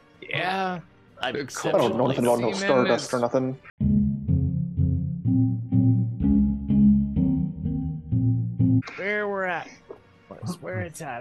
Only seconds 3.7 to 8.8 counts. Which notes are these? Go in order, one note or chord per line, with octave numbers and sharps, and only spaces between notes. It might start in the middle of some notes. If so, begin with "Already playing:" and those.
D#2 C#3 G#3
F2 C#3 F3
F2 C#3 F3
A#2 F#3 C4
A#2 F#3 C4
C#2 C#3 G#3 C#4
C#2 C#3 G#3 C#4
D#2 D#3 F#3 C4
D#2 D#3 F#3 C4
A#2 F3 C4
A#2 F3 C4